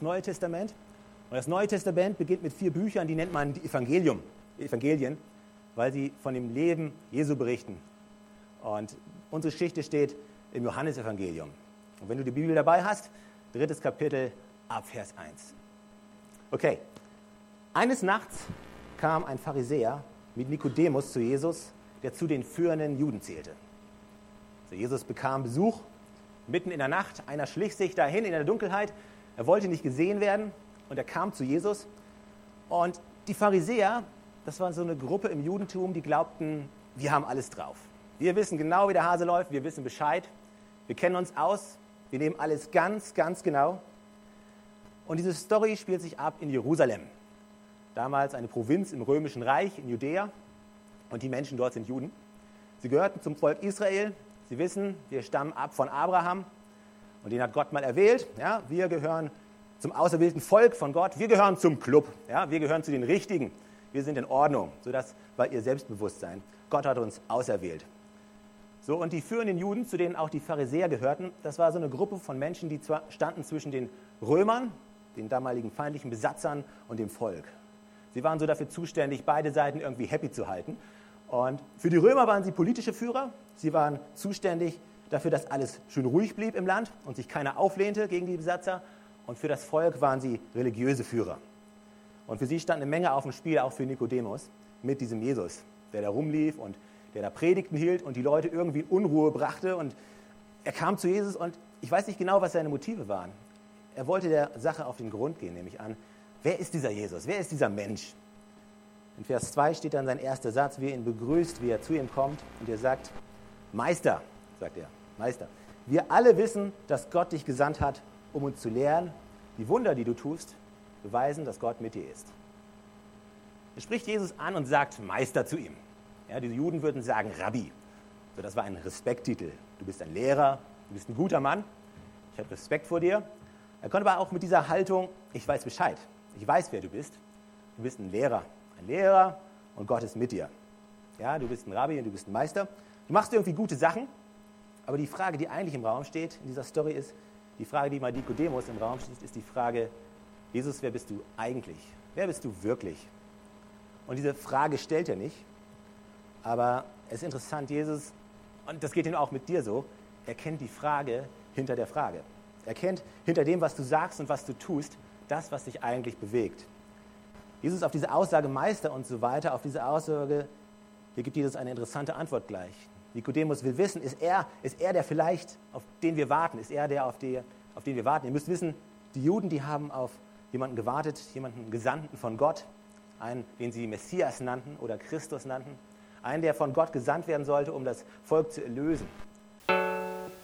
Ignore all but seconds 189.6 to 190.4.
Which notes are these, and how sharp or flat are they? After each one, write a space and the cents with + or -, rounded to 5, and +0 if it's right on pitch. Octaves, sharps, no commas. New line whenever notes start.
F#3 +0 A4 +0 D5 +40